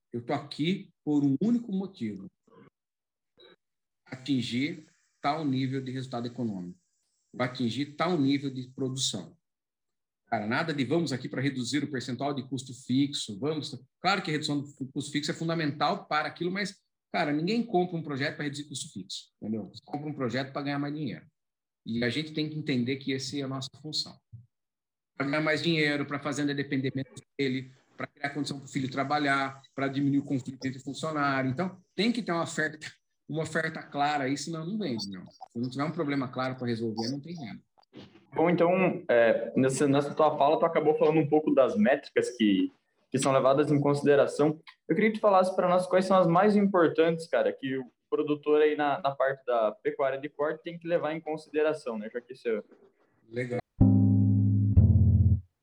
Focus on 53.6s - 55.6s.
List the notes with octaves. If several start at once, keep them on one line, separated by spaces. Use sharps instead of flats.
G#2 G3 C4
F2 G#2 B2 A3